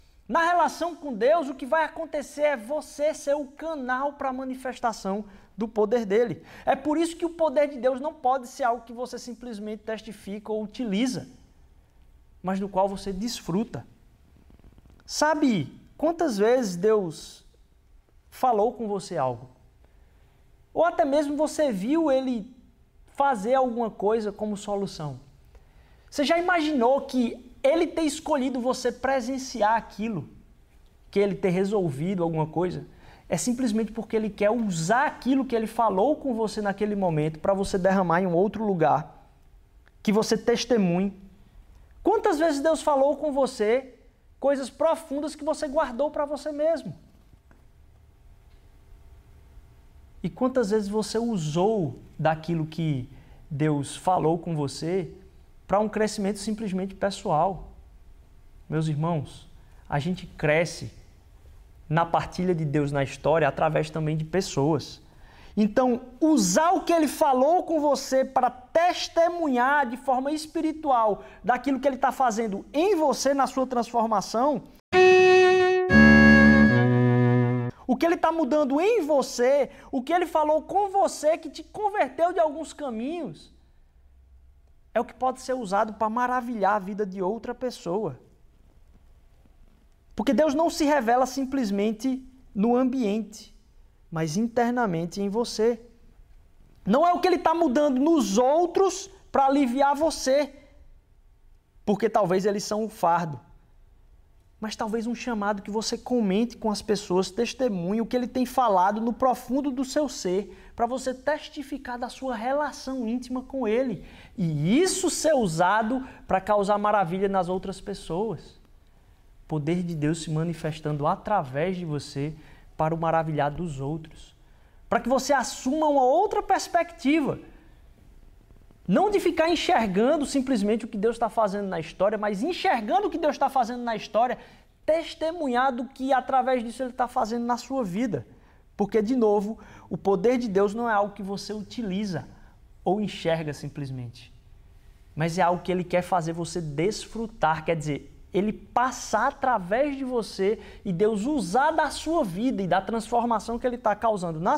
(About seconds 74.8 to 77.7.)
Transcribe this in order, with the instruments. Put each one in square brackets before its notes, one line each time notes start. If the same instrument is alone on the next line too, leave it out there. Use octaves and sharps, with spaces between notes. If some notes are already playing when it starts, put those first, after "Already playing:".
[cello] F#4
D2 C#5
B2